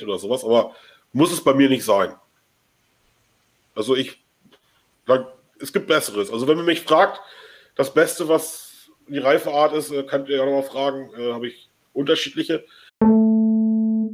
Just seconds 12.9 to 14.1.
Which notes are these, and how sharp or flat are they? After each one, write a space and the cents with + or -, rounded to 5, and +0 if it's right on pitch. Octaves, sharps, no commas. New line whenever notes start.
A3 +5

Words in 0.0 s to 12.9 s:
oder sowas, aber muss es bei mir nicht sein. Also ich, es gibt Besseres. Also wenn man mich fragt, das Beste, was die reife Art ist, äh, könnt ihr ja nochmal fragen, äh, habe ich unterschiedliche.